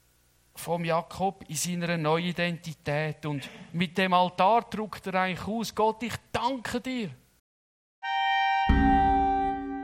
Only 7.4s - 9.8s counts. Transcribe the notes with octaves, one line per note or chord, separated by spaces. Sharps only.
G5 A#5
C#4 G4